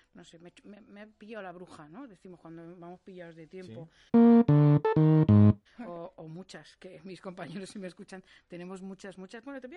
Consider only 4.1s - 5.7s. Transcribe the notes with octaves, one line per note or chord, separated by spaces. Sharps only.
A#3
D3
A4
D#3
G#2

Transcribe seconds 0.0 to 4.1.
no sé, me, me, me ha pillado la bruja, ¿no? Decimos cuando vamos pillados de tiempo,